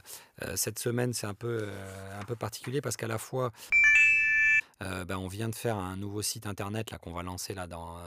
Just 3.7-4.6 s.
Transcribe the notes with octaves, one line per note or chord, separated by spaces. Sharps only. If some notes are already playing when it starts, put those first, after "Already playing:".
D7
A6
E7